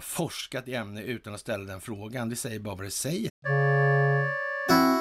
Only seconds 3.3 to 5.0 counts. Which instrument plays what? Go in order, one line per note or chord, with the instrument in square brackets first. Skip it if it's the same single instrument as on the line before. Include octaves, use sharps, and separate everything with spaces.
[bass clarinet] C#3 [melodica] C#5 D5
[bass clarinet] C4 [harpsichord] E4 F#4